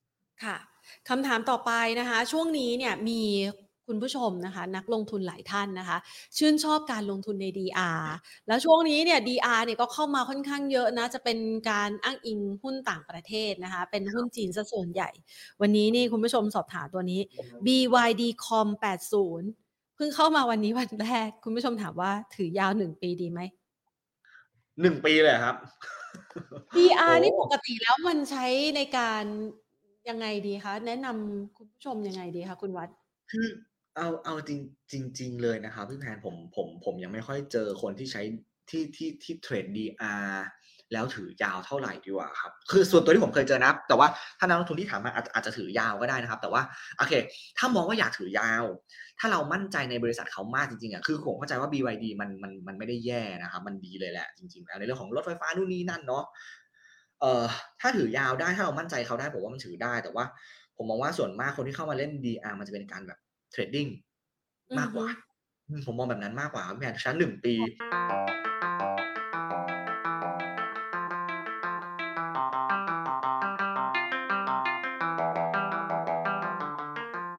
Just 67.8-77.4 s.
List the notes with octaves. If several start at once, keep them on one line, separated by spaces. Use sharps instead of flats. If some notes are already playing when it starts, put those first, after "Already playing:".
Already playing: A#3
F3
G2
E4
A3
F3
G2
E4
A3
E3
F2
E4
A3
E3
F2
E4
A3
A3
F3
F3
E4
A3
F3
F3
E4
E3
C3
C3
G3
E3
C3
C3
G3
G3
C3
F4
C4
G3
C3
F4
C4
E3
E2
E2
G3
E3
E2
E2
G3
F3
D3
D3
A#3
F3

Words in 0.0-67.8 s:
ค่ะคำถามต่อไปนะคะ ช่วงนี้เนี่ยมีคุณผู้ชมนะคะ นักลงทุนหลายท่านนะคะ ชื่นชอบการลงทุนใน DR แล้วช่วงนี้เนี่ย DR เนี่ยก็เข้ามาค่อนข้างเยอะนะ จะเป็น การอ้างอิงหุ้นต่างประเทศนะคะ เป็นหุ้นจีนซะส่วนใหญ่วันนี้นี่คุณผู้ชมสอบถามตัวนี้ BYD Com 80 เพิ่งเข้ามาวันนี้วันแรก คุณผู้ชมถามว่าถือยาวหนึ่งปีดีไหมหนึ่งปีเลยครับ DR นี่ปกติแล้วมันใช้ในการ ยังไงดีคะ แนะนำคุณผู้ชมยังไงดีคะคุณวัดคือเอาเอาจริงจริง ๆ เลยนะครับพี่แพนผมผมผมยังไม่ค่อยเจอคนที่ใช้ ที่ที่ที่เทรด DR แล้วถือยาวเท่าไหร่ดีกว่าครับ คือส่วนตัวที่ผมเคยเจอนะแต่ว่าถ้านักลงทุนที่ถามมาอาจอาจจะถือยาวก็ได้นะครับ แต่ว่าโอเคถ้ามองว่าอยากถือยาว ถ้าเรามั่นใจในบริษัทเขามากจริงๆอะคือผมเข้าใจว่า BYD มันมันมันไม่ได้แย่นะครับ มันดีเลยแหละจริงๆแล้วในเรื่องของรถไฟฟ้านู่นนี่นั่นเนาะ เอ่อถ้าถือยาวได้ถ้าเรามั่นใจเขาได้ผมว่ามันถือได้ แต่ว่า ผมมองว่าส่วนมากคนที่เข้ามาเล่น DR มันจะเป็นการแบบ เทรดดิ้งมากกว่าผมมองแบบนั้นมากกว่าพี่แอนชั้นหนึ่งปี